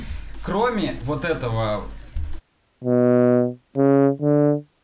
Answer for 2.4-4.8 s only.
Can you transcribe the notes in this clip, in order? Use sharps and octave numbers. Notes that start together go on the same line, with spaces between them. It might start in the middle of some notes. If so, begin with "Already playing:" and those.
B2
C#3
D3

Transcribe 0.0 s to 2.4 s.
Кроме вот этого